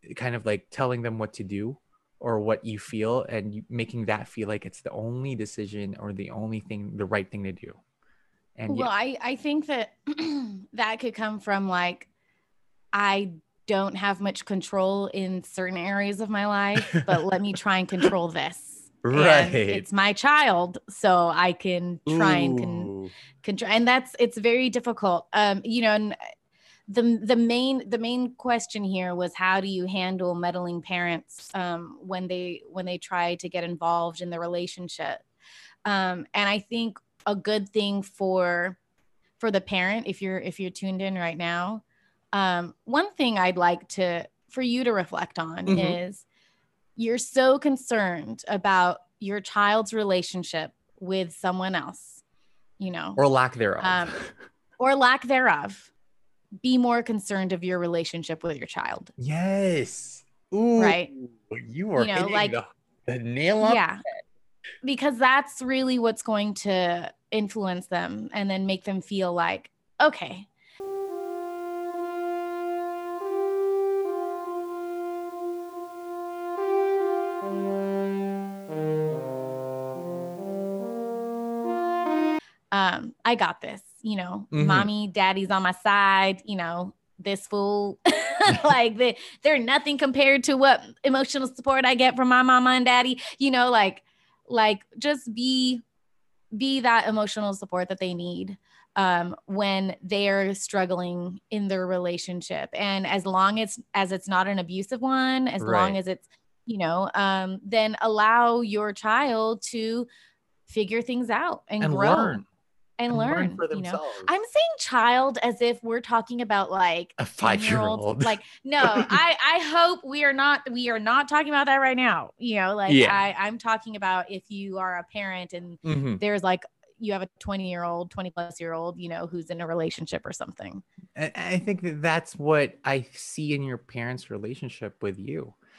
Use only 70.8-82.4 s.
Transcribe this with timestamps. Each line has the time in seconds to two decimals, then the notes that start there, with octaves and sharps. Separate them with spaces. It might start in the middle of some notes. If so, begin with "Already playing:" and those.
Already playing: G4
71.09 F4
71.94 F4
73.21 G4
74.05 F4
74.47 F4
75.32 F4
75.73 F4
76.58 G4
77.00 F4
77.42 G3
78.69 D#3
79.11 C3
79.95 F3
80.37 G3
80.80 A#3
81.64 F4
82.06 D#4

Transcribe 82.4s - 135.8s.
um, I got this, you know, Mhm. mommy, daddy's on my side, you know, this fool. like they, they're nothing compared to what emotional support I get from my mama and daddy, you know, like, like just be, be that emotional support that they need um, when they're struggling in their relationship. And as long as as it's not an abusive one, as long as it's, you know, um, then allow your child to figure things out and, and grow learn and, learn. for you know. I'm saying child as if we're talking about like a five-year-old. Like, no, I I hope we are not we are not talking about that right now. You know, like Yeah. I I'm talking about if you are a parent and Mhm. there's like you have a 20 year old 20 plus year old you know who's in a relationship or something And I think that that's what I see in your parents' relationship with you.